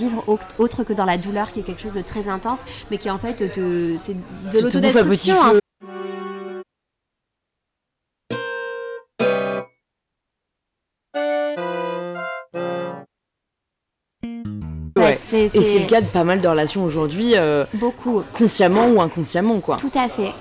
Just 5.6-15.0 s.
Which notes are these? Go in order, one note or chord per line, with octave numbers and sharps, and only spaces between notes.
G3 F#4
A#4 C5
D2 C3 G3 B4 C#5 D#5
D4 D5 F#5
F3 E4 F4 B4
C5 E5 F5
A#2 C#3 F3 G3
A#3
G#2
D#2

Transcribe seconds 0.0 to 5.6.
vivre au- autre que dans la douleur, qui est quelque chose de très intense, mais qui en fait c'est de l'autodestruction en fait.